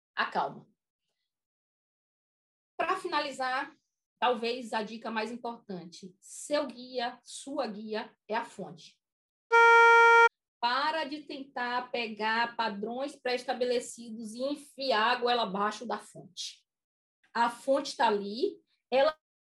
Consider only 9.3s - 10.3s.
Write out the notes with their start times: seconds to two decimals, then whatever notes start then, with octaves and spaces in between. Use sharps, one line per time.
9.52 A#4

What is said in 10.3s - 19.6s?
Para de tentar pegar padrões pré-estabelecidos e enfiar a goela abaixo da fonte. A fonte está ali, ela